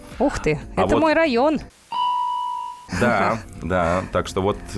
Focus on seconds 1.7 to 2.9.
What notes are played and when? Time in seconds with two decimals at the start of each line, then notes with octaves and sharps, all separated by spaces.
1.92 A#5 B5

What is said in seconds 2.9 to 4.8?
Да, да. Так что вот